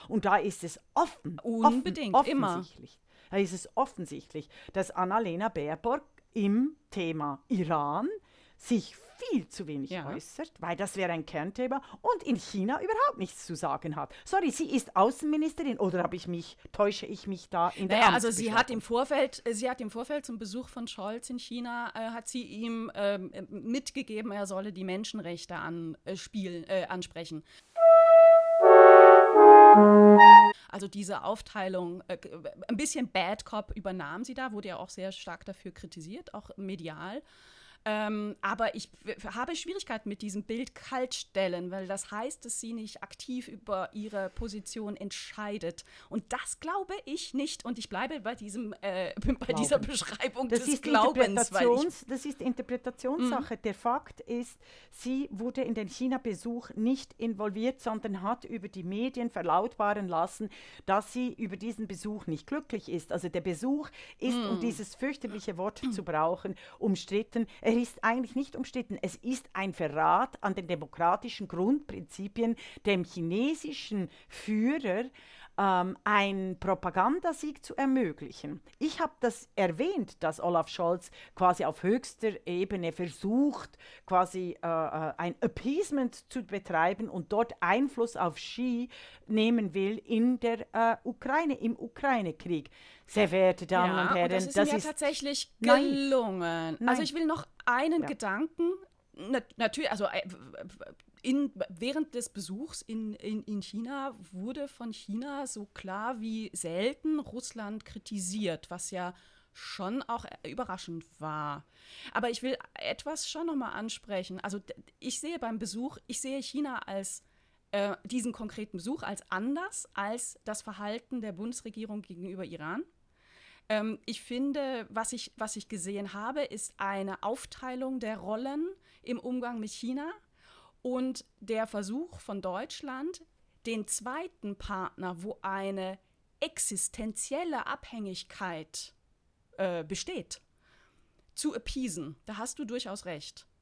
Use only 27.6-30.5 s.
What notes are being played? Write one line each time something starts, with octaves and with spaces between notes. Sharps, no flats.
E5
F#4 G4 A4 C#5 D#5
D#4 F4 G#4
G#3
G#5 A#5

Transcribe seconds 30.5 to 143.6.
Also diese Aufteilung äh, ein bisschen Bad Cop übernahm sie da, wurde ja auch sehr stark dafür kritisiert, auch medial. Ähm, aber ich habe Schwierigkeiten mit diesem Bild kaltstellen, weil das heißt, dass sie nicht aktiv über ihre Position entscheidet. Und das glaube ich nicht. Und ich bleibe bei, diesem, äh, bei dieser Beschreibung das des ist Glaubens. Interpretations, das ist Interpretationssache. Mhm. Der Fakt ist, sie wurde in den China-Besuch nicht involviert, sondern hat über die Medien verlautbaren lassen, dass sie über diesen Besuch nicht glücklich ist. Also der Besuch ist, mhm. um dieses fürchterliche Wort zu brauchen, umstritten. Er ist eigentlich nicht umstritten. Es ist ein Verrat an den demokratischen Grundprinzipien, dem chinesischen Führer ähm, einen Propagandasieg zu ermöglichen. Ich habe das erwähnt, dass Olaf Scholz quasi auf höchster Ebene versucht, quasi äh, äh, ein Appeasement zu betreiben und dort Einfluss auf Xi nehmen will in der äh, Ukraine, im Ukraine-Krieg. Sehr verehrte Damen ja, und Herren, und das ist das mir ist tatsächlich gelungen. Nein. Also ich will noch einen ja. Gedanken, na, natürlich, also äh, in, während des Besuchs in, in, in China wurde von China so klar wie selten Russland kritisiert, was ja schon auch überraschend war. Aber ich will etwas schon nochmal ansprechen. Also ich sehe beim Besuch, ich sehe China als äh, diesen konkreten Besuch als anders als das Verhalten der Bundesregierung gegenüber Iran. Ähm, ich finde, was ich, was ich gesehen habe, ist eine Aufteilung der Rollen im Umgang mit China und der Versuch von Deutschland, den zweiten Partner, wo eine existenzielle Abhängigkeit äh, besteht, zu appeasen. Da hast du durchaus recht.